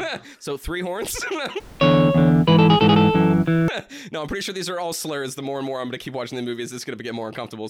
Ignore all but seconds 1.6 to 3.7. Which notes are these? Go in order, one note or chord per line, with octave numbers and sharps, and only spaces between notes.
E2 D3 C#5
E2 D3
G#2 E3 B4
A4
G#4
G#2 E3 A4
G#4
A4
F#2 E3
E3